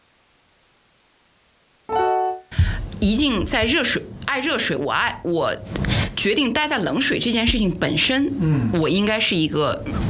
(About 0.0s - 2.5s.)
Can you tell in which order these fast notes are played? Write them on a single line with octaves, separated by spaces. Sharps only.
A4 A5 F#5 F#4 D#5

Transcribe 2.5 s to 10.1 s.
一进在热水爱热水，我爱我决定待在冷水这件事情本身，嗯，我应该是一个。